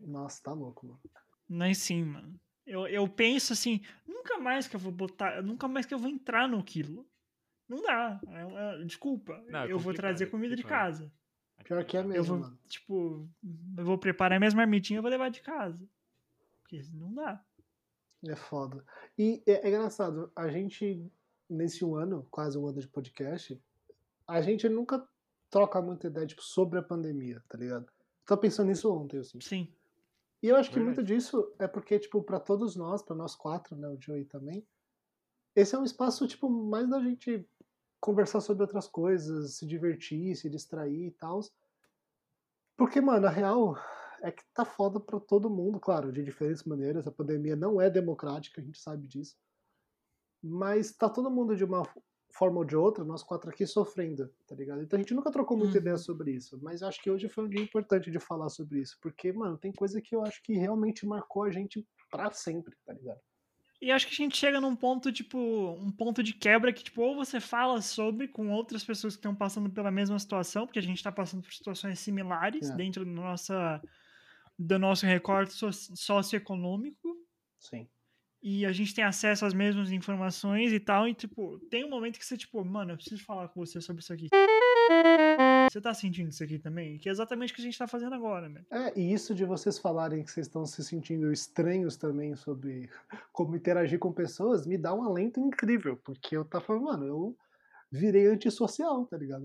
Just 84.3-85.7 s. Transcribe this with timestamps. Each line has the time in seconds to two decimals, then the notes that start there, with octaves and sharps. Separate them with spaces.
84.33 G4
84.47 A4
84.61 B4
84.75 A#4
84.89 E4
85.04 E4
85.17 D#4
85.39 C4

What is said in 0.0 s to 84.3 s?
nossa, tá louco, mano. Mas sim, mano. Eu, eu penso assim, nunca mais que eu vou botar, nunca mais que eu vou entrar no quilo. Não dá. É- é- desculpa. Não, é eu vou trazer é comida de casa. Pior que é Eu mesmo, vou, mano. tipo, eu vou preparar minhas marmitinhas e vou levar de casa. Porque não dá. É foda. E é, é engraçado, a gente, nesse um ano, quase um ano de podcast, a gente nunca troca muita ideia tipo, sobre a pandemia, tá ligado? Tava pensando nisso ontem, assim. Sim. E eu acho que Verdade. muito disso é porque, tipo, pra todos nós, pra nós quatro, né, o Joey também, esse é um espaço, tipo, mais da gente conversar sobre outras coisas, se divertir, se distrair e tal. Porque, mano, a real é que tá foda pra todo mundo, claro, de diferentes maneiras. A pandemia não é democrática, a gente sabe disso. Mas tá todo mundo de uma forma ou de outra, nós quatro aqui sofrendo, tá ligado? Então a gente nunca trocou muita Uhum. ideia sobre isso, mas acho que hoje foi um dia importante de falar sobre isso, porque, mano, tem coisa que eu acho que realmente marcou a gente pra sempre, tá ligado? E acho que a gente chega num ponto, tipo, um ponto de quebra que, tipo, ou você fala sobre com outras pessoas que estão passando pela mesma situação, porque a gente está passando por situações similares É. dentro do, nossa, do nosso recorte so- socioeconômico, Sim. E a gente tem acesso às mesmas informações e tal, e, tipo, tem um momento que você, tipo, mano, eu preciso falar com você sobre isso aqui.